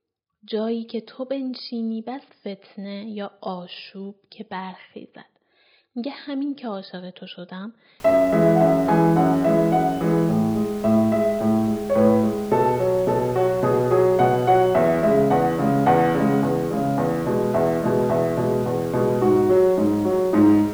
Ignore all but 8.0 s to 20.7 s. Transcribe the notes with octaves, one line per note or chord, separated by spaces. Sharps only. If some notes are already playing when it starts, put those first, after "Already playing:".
F#2 E5
E3 G#3 E5
F#5
F#2 E5
E3 G#3 G#5
F#2 F#5
E3 G#3 E5
F#2 F#5
E3 G#3
A2
G#3
A2 E5
G#3 E5
A2
G#3
C#5
A2 B4
G#3
B2 A4
F#3
B2 A4
F#3 F#4
B2 G#4
F#3 G#4
B2 F#5
F#3 F#5
E2 E5
C#3 G#3 E5
E2 F#5
C#3 G#3
E2 F#5
C#3 G#3
E2
C#3 G#3
E2
B2 G#3
E2 E5
B2 G#3
E2 E5
B2 G#3
E2
B2 G#3
G#2 F#4
F#3
G#2
F#3
G#2 D#4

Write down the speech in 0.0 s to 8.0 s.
جایی که تو بنشینی بس فتنه یا آشوب که برخیزد. میگه همین که عاشق تو شدم